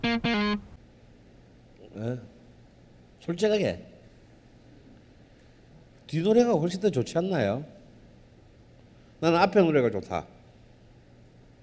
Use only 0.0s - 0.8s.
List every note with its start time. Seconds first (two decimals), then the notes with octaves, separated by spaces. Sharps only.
0.04 A#3
0.25 A#3
0.34 G#3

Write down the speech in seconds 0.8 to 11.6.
예? 솔직하게 뒤 노래가 훨씬 더 좋지 않나요? 나는 앞에 노래가 좋다.